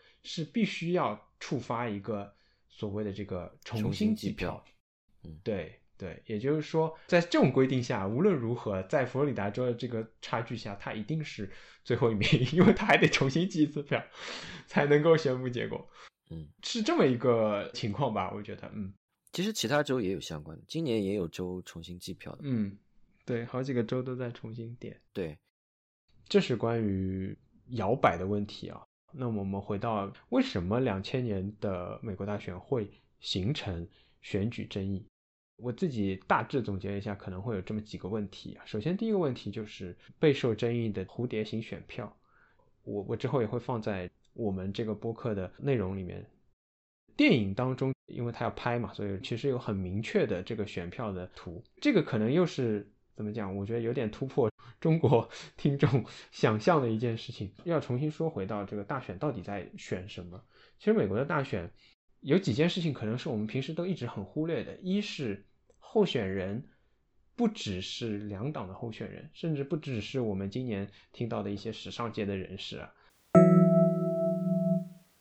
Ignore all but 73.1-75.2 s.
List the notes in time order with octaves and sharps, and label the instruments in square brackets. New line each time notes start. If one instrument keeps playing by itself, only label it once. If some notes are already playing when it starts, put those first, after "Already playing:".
[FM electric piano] E3 F#3 E5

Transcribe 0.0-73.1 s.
是必须要触发一个所谓的这个重新计票。嗯，对对，也就是说，在这种规定下，无论如何，在佛罗里达州的这个差距下，他一定是最后一名， 因为他还得重新计一次票，才能够宣布结果。嗯，是这么一个情况吧？我觉得，嗯，其实其他州也有相关的，今年也有州重新计票的。嗯，对，好几个州都在重新点。对，这是关于摇摆的问题啊。那么我们回到为什么两千年的美国大选会形成选举争议？我自己大致总结一下，可能会有这么几个问题啊。首先，第一个问题就是备受争议的蝴蝶型选票，我我之后也会放在。我们这个播客的内容里面，电影当中，因为他要拍嘛，所以其实有很明确的这个选票的图。这个可能又是怎么讲？我觉得有点突破中国 听众想象的一件事情。要重新说回到这个大选到底在选什么？其实美国的大选有几件事情，可能是我们平时都一直很忽略的。一是候选人不只是两党的候选人，甚至不只是我们今年听到的一些时尚界的人士啊。